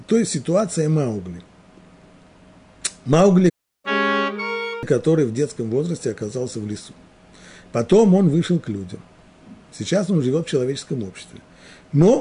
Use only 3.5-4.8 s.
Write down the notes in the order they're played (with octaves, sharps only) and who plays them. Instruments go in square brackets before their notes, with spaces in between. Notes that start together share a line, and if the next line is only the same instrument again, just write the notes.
[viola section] G#3 G4 [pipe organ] C#4 C#5
[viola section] A#4 [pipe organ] C#6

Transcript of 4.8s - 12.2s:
который в детском возрасте оказался в лесу. Потом он вышел к людям. Сейчас он живет в человеческом обществе. Но